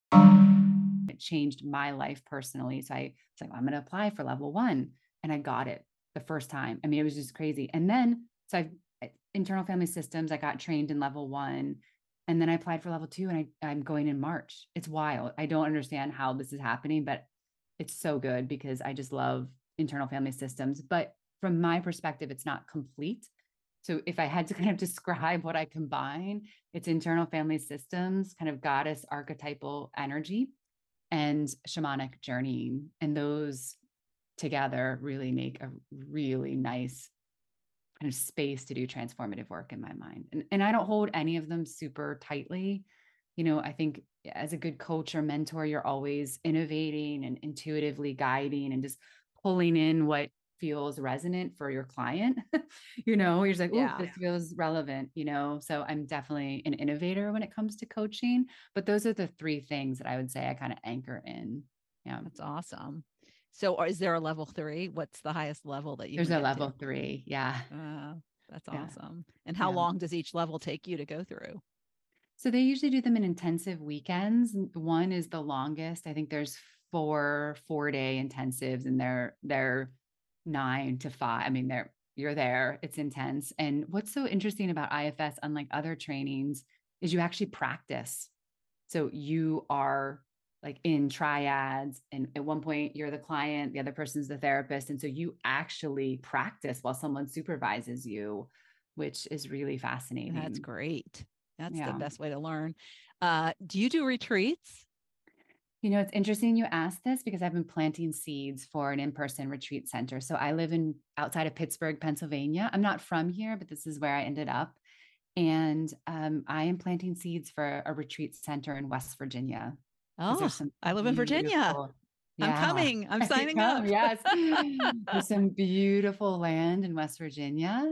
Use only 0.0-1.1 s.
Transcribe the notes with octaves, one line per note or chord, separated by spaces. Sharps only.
D#3 F#3 G3 D4 A#5 C#6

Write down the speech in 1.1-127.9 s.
It changed my life personally. So I was like, well, I'm going to apply for level one. And I got it the first time. I mean, it was just crazy. And then, so I've internal family systems, I got trained in level one. And then I applied for level two and I, I'm going in March. It's wild. I don't understand how this is happening, but it's so good because I just love internal family systems. But from my perspective, it's not complete. So if I had to kind of describe what I combine, it's internal family systems, kind of goddess archetypal energy and shamanic journeying. And those together really make a really nice kind of space to do transformative work in my mind. And, and I don't hold any of them super tightly. You know, I think as a good coach or mentor, you're always innovating and intuitively guiding and just pulling in what feels resonant for your client. you know, you're just like, oh, yeah. this feels relevant, you know. So I'm definitely an innovator when it comes two coaching. But those are the three things that I would say I kind of anchor in. Yeah. That's awesome. So is there a level three? What's the highest level that you There's a level to? three. Yeah. Uh, that's yeah. awesome. And how yeah. long does each level take you to go through? So they usually do them in intensive weekends. One is the longest. I think there's four four day intensives and they're they're nine to five. I mean, they're you're there, it's intense. And what's so interesting about IFS, unlike other trainings, is you actually practice. So you are like in triads, and at one point you're the client, the other person's the therapist. And so you actually practice while someone supervises you, which is really fascinating. That's great. That's yeah. the best way to learn. Uh, do you do retreats? You know, it's interesting you asked this because I've been planting seeds for an in-person retreat center. So I live in outside of Pittsburgh, Pennsylvania. I'm not from here, but this is where I ended up. And um, I am planting seeds for a retreat center in West Virginia. Oh, I live in Virginia. Yeah. I'm coming. I'm signing up. yes. There's some beautiful land in West Virginia.